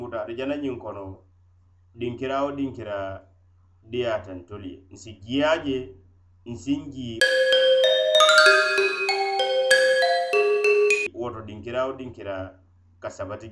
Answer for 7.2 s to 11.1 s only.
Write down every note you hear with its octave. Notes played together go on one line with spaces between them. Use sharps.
C5 G#6
C5
D#5
D#5
D#6
F6
G6
G4 G#6
G4
G5
C5
C5 G#6
F5
G#4
G#4
D#7